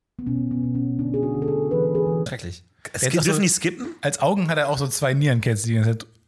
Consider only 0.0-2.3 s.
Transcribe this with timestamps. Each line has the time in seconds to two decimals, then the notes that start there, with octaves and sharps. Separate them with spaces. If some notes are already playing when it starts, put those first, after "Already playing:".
0.19 B3
0.27 B2 C#4
0.51 B3
0.64 B2
0.75 C#4
0.99 D3 D4
1.14 G#4
1.23 F#4
1.35 D3
1.42 A4
1.48 G#4
1.71 E3 B4
1.95 G#4
2.07 E3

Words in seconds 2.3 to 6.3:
Schrecklich. Es dürfen so- die skippen? Als Augen hat er auch so zwei Nierencats, die ganze Zeit